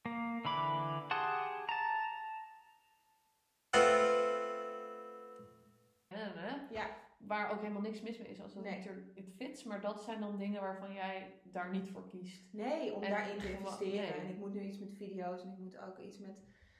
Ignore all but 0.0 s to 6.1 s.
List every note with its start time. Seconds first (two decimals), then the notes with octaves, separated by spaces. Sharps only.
0.06 A#3
0.45 D3 E3 B5 D6
1.11 G4 G#4 F#5 A5 C6
1.69 A5 A#5
3.73 A3 B3 C4 F4 F#5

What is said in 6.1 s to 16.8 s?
En, en, en. Ja, Waar ook helemaal niks mis mee is als dat Nee. natuurlijk het fits. Maar dat zijn dan dingen waarvan jij daar niet voor kiest. nee, om En daarin te investeren. nee. En ik moet nu iets met video's en ik moet ook iets met...